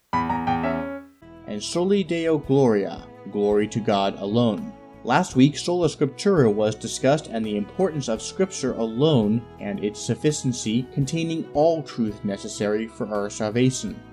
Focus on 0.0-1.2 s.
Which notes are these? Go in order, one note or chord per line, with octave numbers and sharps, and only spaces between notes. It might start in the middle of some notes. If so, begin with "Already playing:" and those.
E2 B5
E2 A#5
E2 G5
C#4 E5